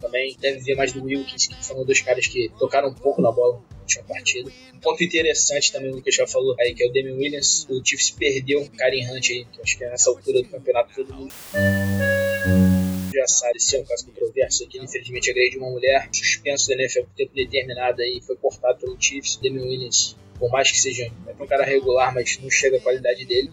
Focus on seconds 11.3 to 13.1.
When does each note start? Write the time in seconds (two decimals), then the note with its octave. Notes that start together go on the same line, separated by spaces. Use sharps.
11.54 G2 D5
11.99 C#5
12.45 F#2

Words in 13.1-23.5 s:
já sabe, esse é um caso controverso aqui, infelizmente agrediu uma mulher, suspenso da NFL por tempo determinado aí, foi cortado pelo Chiefs, Damian Williams por mais que seja é um cara regular, mas não chega a qualidade dele.